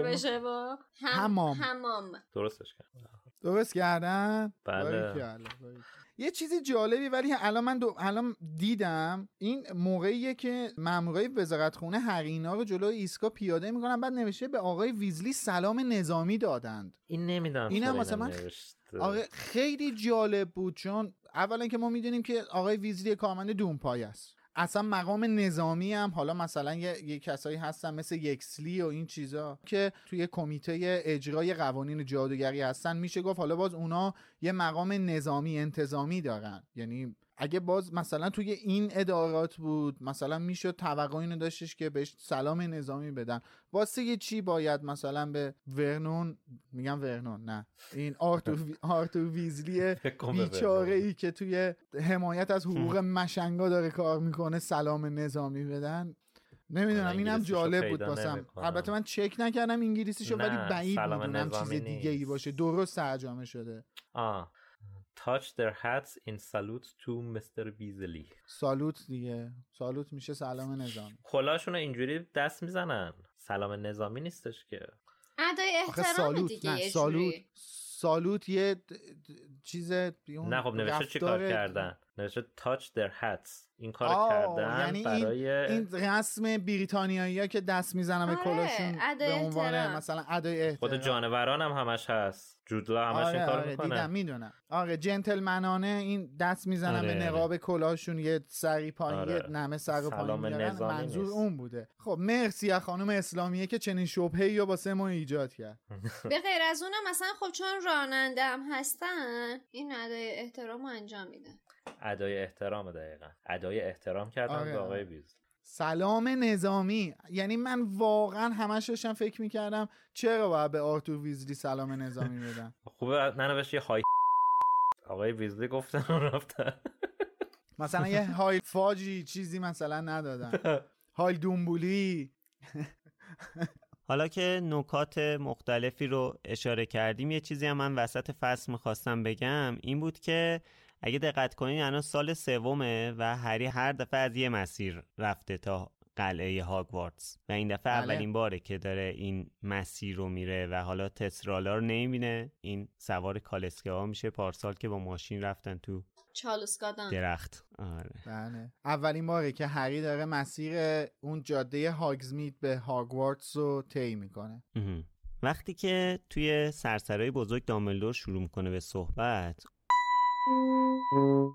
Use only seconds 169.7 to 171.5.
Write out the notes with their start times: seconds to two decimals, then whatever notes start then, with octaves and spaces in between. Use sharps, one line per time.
169.90 B5
170.47 C4
171.13 C#3